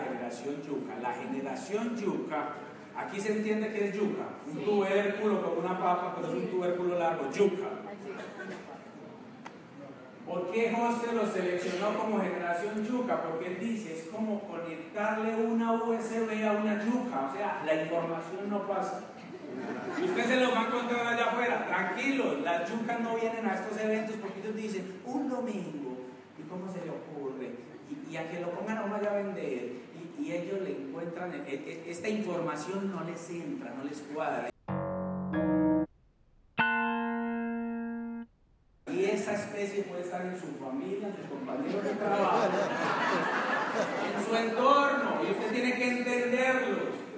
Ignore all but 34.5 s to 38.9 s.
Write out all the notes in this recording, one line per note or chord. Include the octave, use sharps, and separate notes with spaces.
F#1
E2 D#4 G#6
A#3 A5 C6 F#6